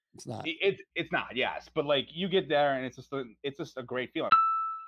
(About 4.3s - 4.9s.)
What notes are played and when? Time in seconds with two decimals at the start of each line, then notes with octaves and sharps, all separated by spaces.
4.32 E6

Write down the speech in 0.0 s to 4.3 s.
it's not. it, it's it's not. Yes, but like, you get there and it's just a, it's just a great feeling.